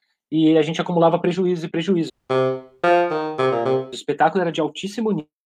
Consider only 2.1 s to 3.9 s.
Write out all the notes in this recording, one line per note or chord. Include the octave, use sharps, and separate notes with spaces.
C3
F3
D#3
C3
A#2
C3